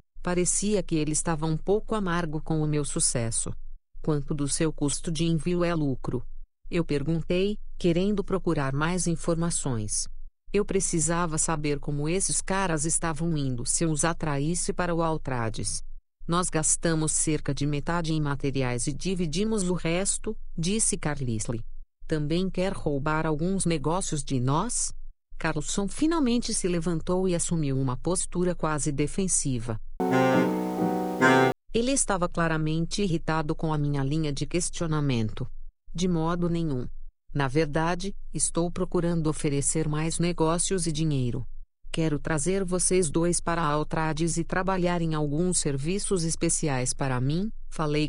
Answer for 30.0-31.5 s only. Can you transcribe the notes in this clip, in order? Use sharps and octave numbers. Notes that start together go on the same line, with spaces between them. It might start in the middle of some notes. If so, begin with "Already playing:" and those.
Already playing: F#3 C4 F#4 A4
C3
F#3 B3 D#4 A4
F#3 B3 D#4 G4
C3 E3 B3 F#4 A4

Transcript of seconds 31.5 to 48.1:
Ele estava claramente irritado com a minha linha de questionamento. De modo nenhum. Na verdade, estou procurando oferecer mais negócios e dinheiro. Quero trazer vocês dois para Altrades e trabalhar em alguns serviços especiais para mim, falei